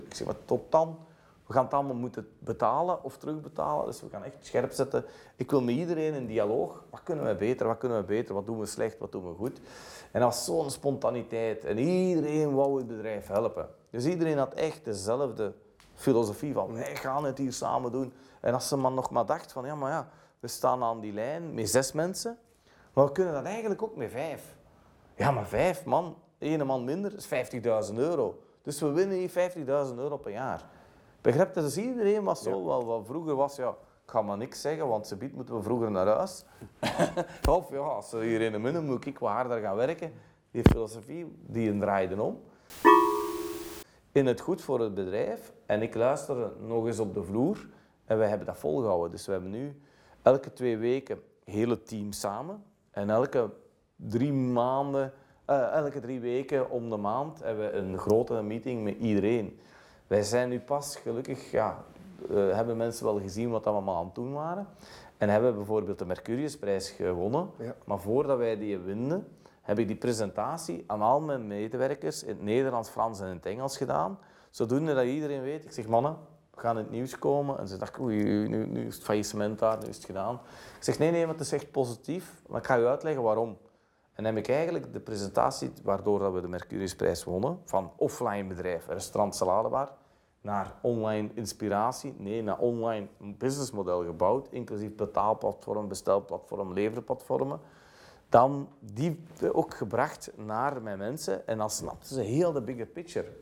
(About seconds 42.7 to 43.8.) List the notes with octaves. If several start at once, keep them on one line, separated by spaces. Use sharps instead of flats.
E4 F4 G#4 A#5 C#6 D6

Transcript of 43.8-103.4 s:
In het goed voor het bedrijf. En ik luisterde nog eens op de vloer. En wij hebben dat volgehouden. Dus we hebben nu elke twee weken hele team samen. En elke drie maanden, eh, elke drie weken om de maand hebben we een grote meeting met iedereen. Wij zijn nu pas gelukkig, ja, eh, hebben mensen wel gezien wat we allemaal aan het doen waren. En hebben bijvoorbeeld de Mercuriusprijs gewonnen. Ja. Maar voordat wij die winnen, heb ik die presentatie aan al mijn medewerkers in het Nederlands, Frans en in het Engels gedaan. Zodoende dat iedereen weet, ik zeg mannen, we gaan in het nieuws komen. En ze dachten, oei, nu, nu is het faillissement daar, nu is het gedaan. Ik zeg, nee, nee, maar het is echt positief. Maar ik ga u uitleggen waarom. En heb ik eigenlijk de presentatie waardoor dat we de Mercuriusprijs wonnen, van offline bedrijf, restaurant Saladebar, naar online inspiratie, nee, naar online businessmodel gebouwd, inclusief betaalplatform, bestelplatform, leverplatformen. Dan die ook gebracht naar mijn mensen en dan snapten ze heel de bigger picture,